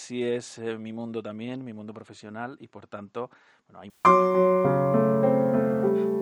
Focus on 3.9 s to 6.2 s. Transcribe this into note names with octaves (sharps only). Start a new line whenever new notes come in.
F#3 C6 D6
F#3
C#3
A3
C4
A3
G3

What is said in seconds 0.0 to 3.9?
sí es eh, mi mundo también, mi mundo profesional y por tanto, bueno, hay